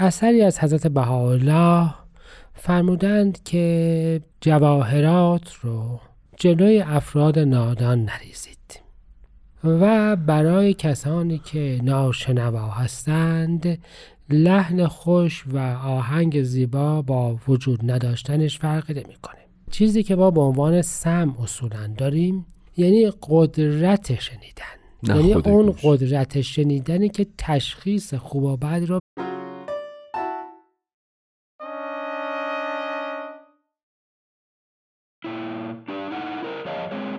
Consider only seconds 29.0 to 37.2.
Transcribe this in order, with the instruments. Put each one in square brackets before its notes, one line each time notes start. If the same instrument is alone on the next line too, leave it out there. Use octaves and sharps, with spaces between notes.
[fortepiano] C#3 F#3 F4 F#4
D5
E4 F#4 A5
[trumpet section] C#4 D4 D#5
[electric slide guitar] A#2 E4
D4 G4 D5
D#4 E4 A4 F#5
E4 A#4 C5
F2 G#4 C#5 D#5 F5 A5
G#3 C4 G#4 C#5